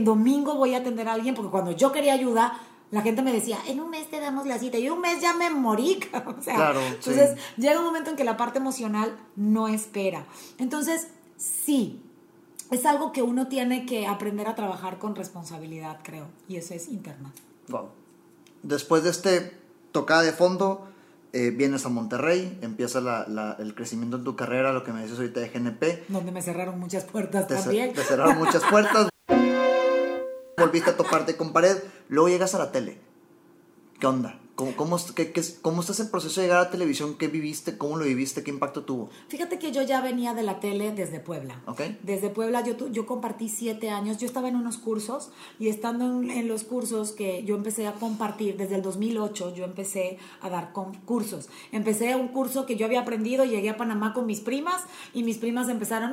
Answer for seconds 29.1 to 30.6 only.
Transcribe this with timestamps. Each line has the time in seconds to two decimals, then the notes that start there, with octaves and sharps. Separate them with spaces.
29.29 B3 C#4 F4 C5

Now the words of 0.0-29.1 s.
domingo voy a atender a alguien porque cuando yo quería ayuda la gente me decía, en un mes te damos la cita y un mes ya me morí. o sea, Claro, sí. entonces llega un momento en que la parte emocional no espera. Entonces, sí, es algo que uno tiene que aprender a trabajar con responsabilidad, creo, y eso es interna. Wow. Después de este tocada de fondo, eh, vienes a Monterrey, empieza la- la- el crecimiento en tu carrera, lo que me dices ahorita de GNP. Donde me cerraron muchas puertas Te, también. te cerraron muchas puertas,